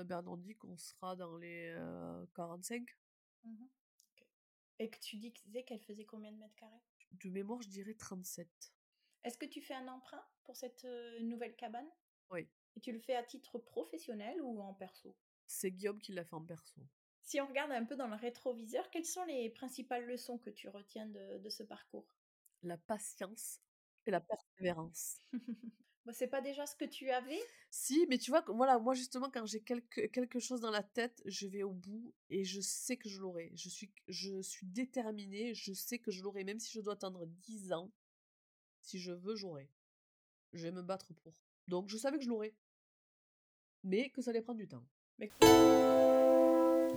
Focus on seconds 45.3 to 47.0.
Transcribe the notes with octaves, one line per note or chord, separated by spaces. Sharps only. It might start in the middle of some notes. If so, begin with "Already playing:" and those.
C4 E4 A4 F#5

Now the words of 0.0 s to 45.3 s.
le Bernardique, on sera dans les, heu, 45. Mmh. Et que tu disais qu'elle faisait combien de mètres carrés? De mémoire, je dirais 37. Est-ce que tu fais un emprunt pour cette, nouvelle cabane? Oui, Et tu le fais à titre professionnel ou en perso? c'est Guillaume qui l'a fait en perso. Si on regarde un peu dans le rétroviseur, quelles sont les principales leçons que tu retiens de de ce parcours? La patience et la persévérance. Bah, c'est pas déjà ce que tu avais? Si, mais tu vois, que voilà, moi justement quand j'ai quelque quelque chose dans la tête, je vais au bout et je sais que je l'aurai. Je suis je suis déterminée, je sais que je l'aurai, même si je dois attendre 10 ans. Si je veux, j'aurai. Je vais me battre pour. Donc je savais que je l'aurais. Mais que ça allait prendre du temps. Mais